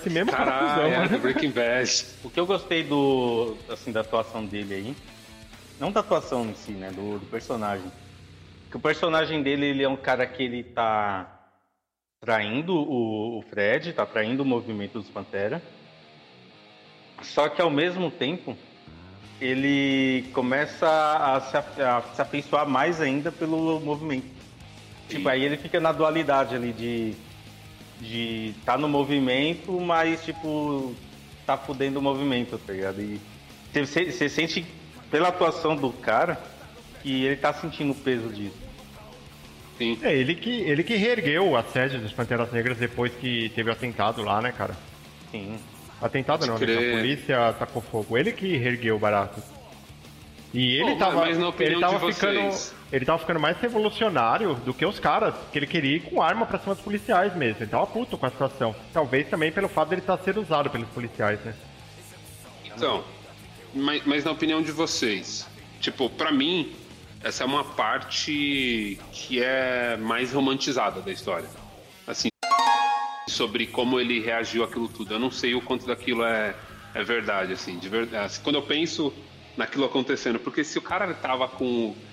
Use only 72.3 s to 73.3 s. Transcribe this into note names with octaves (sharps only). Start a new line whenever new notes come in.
F5
C#6
A#5
G#5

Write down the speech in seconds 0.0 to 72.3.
esse mesmo cara Caralho, é, do Breaking Bad. O que eu gostei do. assim, da atuação dele aí. Não da atuação em si, né? Do, do personagem. Que o personagem dele, ele é um cara que ele tá traindo o, o Fred, tá traindo o movimento dos Pantera. Só que ao mesmo tempo, ele começa a se, a se afeiçoar mais ainda pelo movimento. Tipo, aí ele fica na dualidade ali de de tá no movimento, mas tipo tá fudendo o movimento, tá ligado? E você, você sente pela atuação do cara que ele tá sentindo o peso disso. Sim. É ele que, ele que reergueu a sede dos Panteras Negras depois que teve o atentado lá, né, cara? Sim. Atentado Pode não, né? crer. A polícia tacou fogo. Ele que reergueu o barato. E ele Bom, tava, ele tava ficando, vocês? ele tava ficando mais revolucionário do que os caras, que ele queria ir com arma pra cima dos policiais mesmo. Ele tava puto com a situação. Talvez também pelo fato dele estar sendo usado pelos policiais, né? Então, mas, mas na opinião de vocês, tipo, pra mim, essa é uma parte que é mais romantizada da história. Assim,